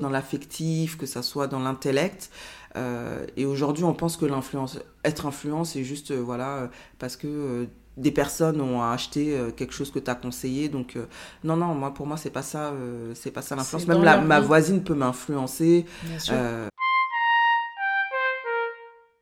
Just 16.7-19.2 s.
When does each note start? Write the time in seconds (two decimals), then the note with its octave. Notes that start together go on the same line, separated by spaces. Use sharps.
16.80 C6
17.13 A#5
17.79 G5
18.12 C5
18.45 A#4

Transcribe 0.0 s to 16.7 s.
dans l'affectif, que ça soit dans l'intellect. Euh, et aujourd'hui, on pense que l'influence, être influent, c'est juste, euh, voilà, euh, parce que euh, des personnes ont acheté quelque chose que tu as conseillé. Donc, non, non, moi, pour moi, c'est pas ça, c'est pas ça l'influence. Même la- ma voisine peut m'influencer.